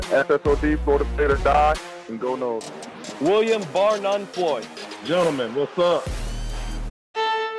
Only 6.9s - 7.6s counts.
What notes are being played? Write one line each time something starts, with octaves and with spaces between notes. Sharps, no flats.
A4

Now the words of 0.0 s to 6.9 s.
FSOD, Florida State or Die, and go Noles. William Bar None Floyd. Gentlemen, what's up?